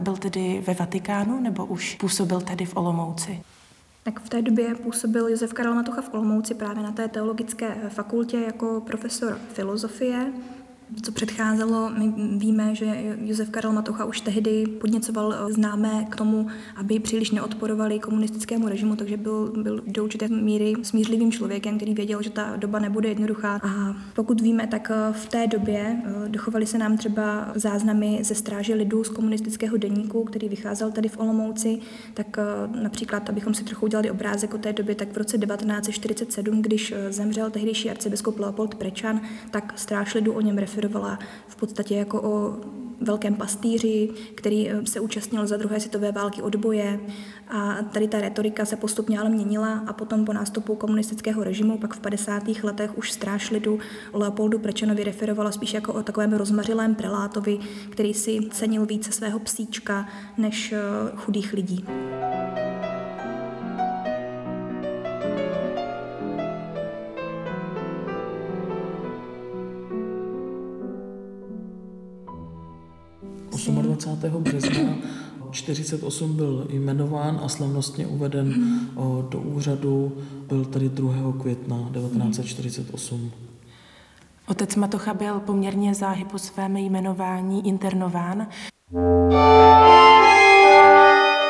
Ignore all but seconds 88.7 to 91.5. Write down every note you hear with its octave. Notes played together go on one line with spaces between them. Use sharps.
F2
A4 D5 F#5
F4 C6
G4 G#5 C7
D4
D#5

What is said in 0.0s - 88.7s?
Byl tedy ve Vatikánu nebo už působil tady v Olomouci? Tak v té době působil Josef Karel Matocha v Olomouci právě na té teologické fakultě jako profesor filozofie co předcházelo, my víme, že Josef Karel Matocha už tehdy podněcoval eh, známé k tomu, aby příliš neodporovali komunistickému režimu, takže byl, byl do určité míry smířlivým člověkem, který věděl, že ta doba nebude jednoduchá. A pokud víme, tak eh, v té době eh, dochovaly se nám třeba záznamy ze stráže lidu z komunistického deníku, který vycházel tady v Olomouci, tak například, abychom si trochu udělali obrázek o té době, tak v roce 1947, když zemřel tehdejší arcibiskup Leopold Prečan, tak stráž lidu o něm referoval referovala v podstatě jako o velkém pastýři, který eh, se účastnil za druhé světové války odboje a tady ta retorika se postupně ale měnila a potom po nástupu komunistického režimu pak v 50. letech už stráž lidu Leopoldu Prečanovi referovala spíš jako o takovém rozmařilém prelátovi, který si cenil více svého psíčka než eh, chudých lidí. 31. března 48 byl jmenován a slavnostně uveden do úřadu byl tedy 2. května 1948. Otec Matocha byl poměrně záhy po svém jmenování internován.